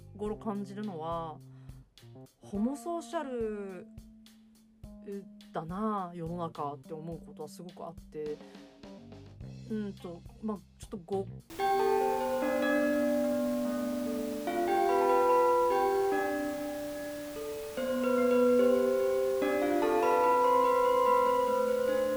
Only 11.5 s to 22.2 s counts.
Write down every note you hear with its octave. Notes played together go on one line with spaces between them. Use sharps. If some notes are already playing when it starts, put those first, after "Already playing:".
Already playing: E4
B3 G4 G5
A4 A5
B3 C5
C5
B3 D4 D5
D4 D5
B3
B3
A3
A4
C4 F4 F5
G4 G5
F4 B4 B5
A5
B4 B5
F4 B4 B5
C4 G4 G5
D4 D5
D4
D4
A4
B3 C5
B4
B3
B4
G4 C5
G4
C4 D4 D5
F4 F5
C4 A4 A5
B4 B5
E4 B4 B5
C5 C6
C4 B4 B5
C5 C6
A3 B4 B5
C5
A3 B4
C5
D4 C5